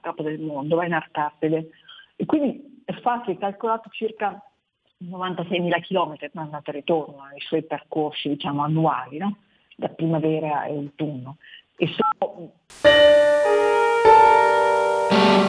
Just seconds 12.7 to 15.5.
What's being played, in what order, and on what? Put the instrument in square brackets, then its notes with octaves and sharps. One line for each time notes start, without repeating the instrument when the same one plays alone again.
[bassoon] D4 [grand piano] D5 A#6 F#7
[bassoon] G#4 [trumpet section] A#4
[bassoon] G2 [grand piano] A4 A5
[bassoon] F#3 [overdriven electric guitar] G3 A3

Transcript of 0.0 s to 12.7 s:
capo del mondo, va in Arcatide. E quindi è facile, calcolato circa 96.000 km andata e ritorno nei suoi percorsi diciamo, annuali, no? da primavera e autunno. E sono